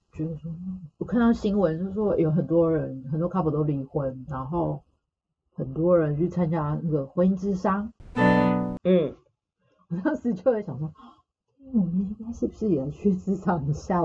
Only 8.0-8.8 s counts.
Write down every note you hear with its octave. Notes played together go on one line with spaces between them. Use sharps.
B2 F#3 B3 D4 A4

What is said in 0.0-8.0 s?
觉得说，我看到新闻，就是说有很多人，很多 couple 都离婚，然后 很多人去参加那个婚姻之商。